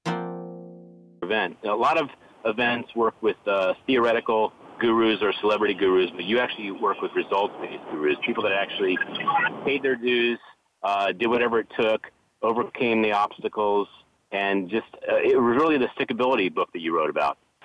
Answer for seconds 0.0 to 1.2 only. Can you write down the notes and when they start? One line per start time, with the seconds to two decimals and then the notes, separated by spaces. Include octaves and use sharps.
0.06 F3 A#3 C4 D5 F#5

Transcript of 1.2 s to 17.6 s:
event. A lot of events work with uh, theoretical gurus or celebrity gurus, but you actually work with results-based gurus, people that actually paid their dues, uh, did whatever it took, overcame the obstacles, and just uh, it was really the stickability book that you wrote about.